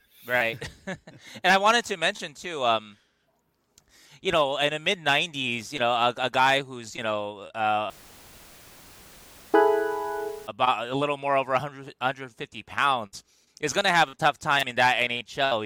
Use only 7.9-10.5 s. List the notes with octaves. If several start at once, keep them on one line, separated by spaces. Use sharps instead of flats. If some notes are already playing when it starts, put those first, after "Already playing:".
E4 G#4 A4 G#5 B5 F#6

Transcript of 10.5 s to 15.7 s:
about a little more over 100, 150 pounds is going to have a tough time in that NHL.